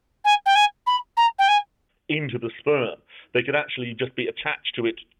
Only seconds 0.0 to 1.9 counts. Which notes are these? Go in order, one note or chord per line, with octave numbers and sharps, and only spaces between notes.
G#5
G5
G#5
B5
A#5
G5
G#5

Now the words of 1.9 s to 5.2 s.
into the sperm. They could actually just be attached to it